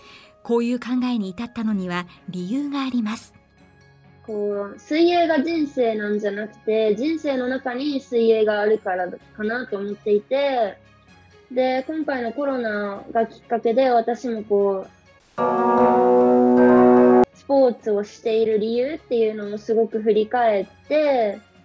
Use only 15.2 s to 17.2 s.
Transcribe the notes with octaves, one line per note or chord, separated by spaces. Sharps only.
B2 F#3 A#3
A#3
B2 F#3 B3
B2 F#3
B2 F#3 D#4
F4
F#4
B2 F#3 G#4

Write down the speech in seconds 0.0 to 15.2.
こういう考えに至ったのには理由があります。こう、水泳が人生なんじゃなくて、人生の中に水泳があるからかなと思っていて、で、今回のコロナがきっかけで私もこう、